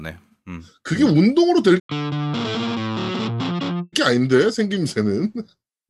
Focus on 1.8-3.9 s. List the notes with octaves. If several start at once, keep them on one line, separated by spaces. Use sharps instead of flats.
D3
D3
A2 A#3
A3
A2 A#3
A2
F#3
A#3
A#2 A3
F3 C4
F3 C#4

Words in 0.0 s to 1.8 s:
네. 음. 그게 운동으로 될